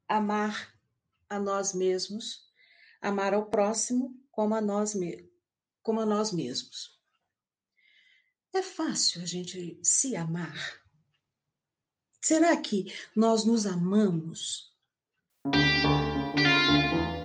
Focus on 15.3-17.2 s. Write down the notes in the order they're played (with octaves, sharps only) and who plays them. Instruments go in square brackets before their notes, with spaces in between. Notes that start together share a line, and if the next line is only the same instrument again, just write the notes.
[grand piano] C#3
[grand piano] D2 D3 [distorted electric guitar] G4
[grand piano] D2 D3
C#3
[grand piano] D3 [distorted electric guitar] G4
[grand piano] C#3 [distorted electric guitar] F4
[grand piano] D2 D3
E2 E3